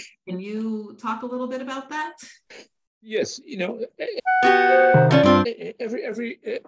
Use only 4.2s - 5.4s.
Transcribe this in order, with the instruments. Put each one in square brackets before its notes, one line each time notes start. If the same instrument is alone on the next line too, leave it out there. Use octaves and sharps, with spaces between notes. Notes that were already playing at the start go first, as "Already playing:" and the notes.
[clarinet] F#5
[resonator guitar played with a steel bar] B3 F#4 G4
[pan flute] C5
[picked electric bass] C3 D#3
[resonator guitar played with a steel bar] F3 C#4 [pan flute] D5
[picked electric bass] G2 [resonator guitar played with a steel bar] C4 D4 [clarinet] F4